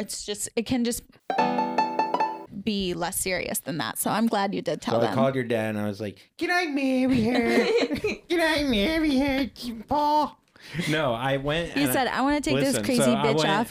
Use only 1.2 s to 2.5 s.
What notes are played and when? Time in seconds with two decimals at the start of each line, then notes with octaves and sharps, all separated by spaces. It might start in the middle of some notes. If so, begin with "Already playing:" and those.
1.30 G5
1.38 E3 G3 B3 A5
1.58 A5
1.78 A5
1.99 A5
2.14 B5
2.20 A5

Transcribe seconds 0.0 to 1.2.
It's just, it can just